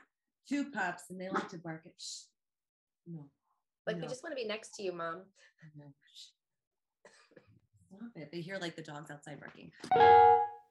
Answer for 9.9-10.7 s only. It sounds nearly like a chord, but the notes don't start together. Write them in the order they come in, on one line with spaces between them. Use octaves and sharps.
F#5 A#4 G#5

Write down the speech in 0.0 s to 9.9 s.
Two pups and they like to bark at shh. No. Like no. we just want to be next to you, mom. No. Stop it. They hear like the dogs outside barking.